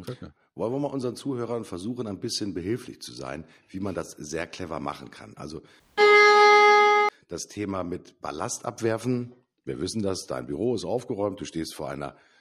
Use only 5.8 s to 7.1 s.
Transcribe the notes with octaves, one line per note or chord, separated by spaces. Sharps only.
G#4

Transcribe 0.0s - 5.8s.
Gefällt mir. Wollen wir mal unseren Zuhörern versuchen, ein bisschen behilflich zu sein, wie man das sehr clever machen kann. Also